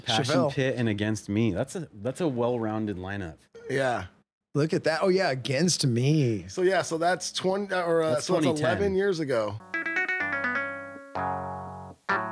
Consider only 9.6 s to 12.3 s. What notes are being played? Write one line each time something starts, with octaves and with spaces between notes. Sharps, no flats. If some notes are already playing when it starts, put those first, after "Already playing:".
Already playing: G2 F#3
E4
E4
F#4
F#4
G2 E3 D4
C#4
B3
C#4
F#2 C#3 F#3
A2 F#3 G3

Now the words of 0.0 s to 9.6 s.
Passion Chevelle. Pit, and Against Me. That's a that's a well-rounded lineup. Yeah. Look at that. Oh yeah, against me. So yeah, so that's twenty or uh, That's so it's eleven years ago.